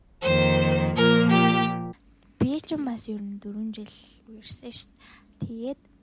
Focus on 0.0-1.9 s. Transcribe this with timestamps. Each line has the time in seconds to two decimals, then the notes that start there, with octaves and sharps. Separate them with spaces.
0.23 F2 D#3 A#3 C5
0.95 A#2 F3 A#3 A#4
1.31 G4